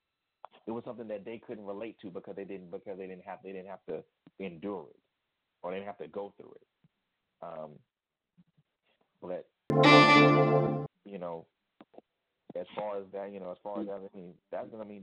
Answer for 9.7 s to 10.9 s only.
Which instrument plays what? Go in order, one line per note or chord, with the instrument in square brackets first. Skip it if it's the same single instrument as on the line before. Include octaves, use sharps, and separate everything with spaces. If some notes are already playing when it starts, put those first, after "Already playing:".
Already playing: [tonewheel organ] D3 A3 C4 F4
[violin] D4
[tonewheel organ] D3 A3 C4 F4